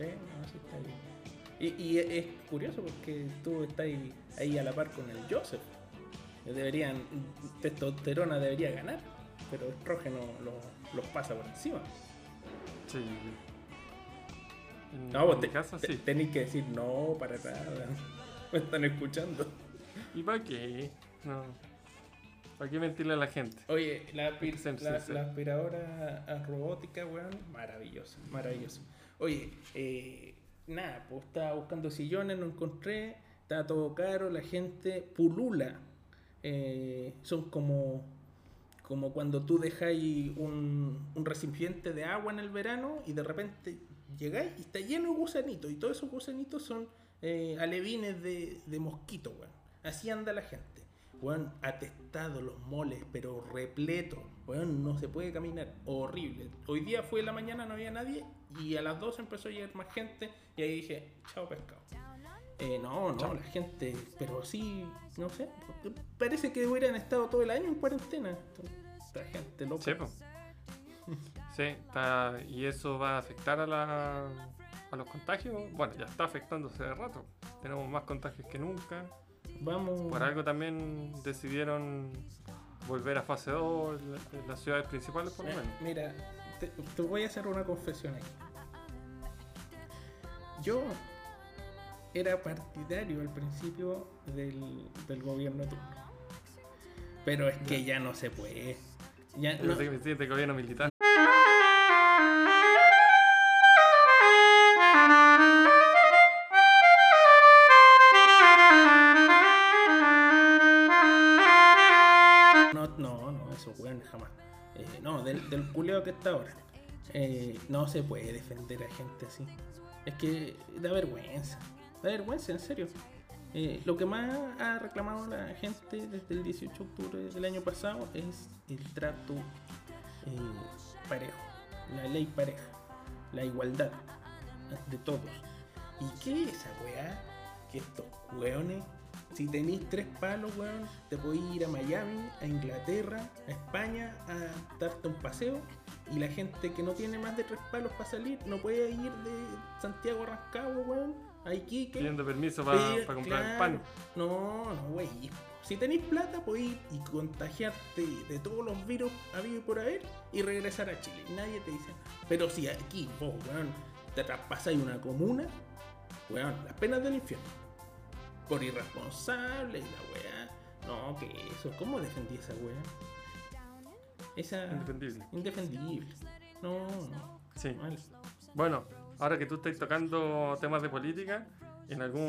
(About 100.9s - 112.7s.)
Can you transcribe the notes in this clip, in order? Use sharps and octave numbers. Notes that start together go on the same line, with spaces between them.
G#4
D#4
B4
C5
G#4
G4
F4
D#4
G4
G#4
F5
G5
G#5
G5
G5
D#5
D5
C5
G#4
F4
D4
D4
D#4
D5
D#5
F5
D#5
F5
G5
F5
G5
D#5
D5
D5
C5
C5
G4
G4
F4
F4
D#4
D4
D#4
F4
G4
G#4
D#4
D4
D#4
D#4
F4
D#4
G4
F4
G4
F4
D#4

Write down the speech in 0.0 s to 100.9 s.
no, sí está bien. Y, y es curioso porque tú estás ahí, ahí a la par con el Joseph. Deberían, testosterona debería ganar, pero estrógeno lo- los pasa por encima. Sí. En, No, vos en te, casa te- sí. tenéis que decir no para nada. Me están escuchando. ¿Y para qué? No. ¿Para qué mentirle a la gente? Oye, la, la- la aspiradora robótica, weón, maravilloso, maravilloso. Oye, eh, nada, pues estaba buscando sillones, no encontré, está todo caro, la gente pulula. Eh, son como, como cuando tú dejáis un, un recipiente de agua en el verano y de repente llegáis y está lleno de gusanitos y todos esos gusanitos son eh, alevines de, de mosquito, weón. Así anda la gente. weón, atestado los moles, pero repleto. Weón, no se puede caminar. Horrible. Hoy día fue la mañana, no había nadie. Y a las 2 empezó a llegar más gente. Y ahí dije, chao pescado. Eh, no, no, la gente, pero sí, no sé. Parece que hubieran estado todo el año en cuarentena. La gente loca. Sí. Sí, está- y eso va a afectar a, la, a los contagios. Bueno, ya está afectándose de rato. Tenemos más contagios que nunca. Vamos. Por algo también decidieron volver a fase 2 en la- en las ciudades principales, por lo Eh, menos. Mira, te, te voy a hacer una confesión aquí. Yo era partidario al principio del, del gobierno turno. Pero es que ya no se puede. Ya, El presidente del gobierno militar.